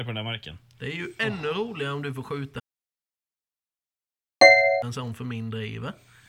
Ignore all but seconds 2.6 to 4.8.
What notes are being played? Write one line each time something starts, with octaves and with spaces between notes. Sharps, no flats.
C#5 E5 F#5 C7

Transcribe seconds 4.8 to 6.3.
en sån för min driver.